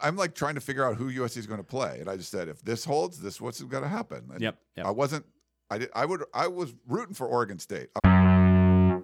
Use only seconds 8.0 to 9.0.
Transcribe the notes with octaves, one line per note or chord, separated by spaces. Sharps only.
F#2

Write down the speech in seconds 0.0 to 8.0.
I'm like trying to figure out who USC is going to play, and I just said if this holds, this what's going to happen. And Yep, yep. I wasn't. I did. I would. I was rooting for Oregon State. I